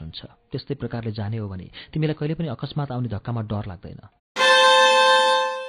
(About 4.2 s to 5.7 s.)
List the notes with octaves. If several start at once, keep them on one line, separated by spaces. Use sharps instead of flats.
C5 A5